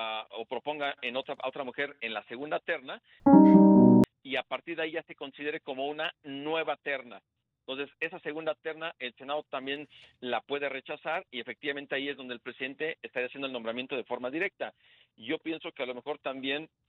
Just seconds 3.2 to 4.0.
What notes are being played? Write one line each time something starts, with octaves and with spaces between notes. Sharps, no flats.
C#4
G3 D#4
G3
B2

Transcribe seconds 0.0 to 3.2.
o proponga en otra, a otra mujer en la segunda terna